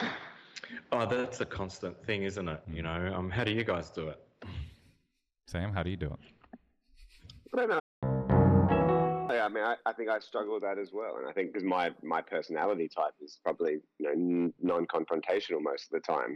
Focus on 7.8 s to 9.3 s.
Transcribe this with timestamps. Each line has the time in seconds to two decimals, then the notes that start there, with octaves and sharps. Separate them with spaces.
8.03 C2
8.30 C2 F#2 D#3
8.69 E3 A#3 C#4 E5
8.89 F#4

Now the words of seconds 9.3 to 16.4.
I mean, I, I think I struggle with that as well, and I think because my my personality type is probably you know non-confrontational most of the time.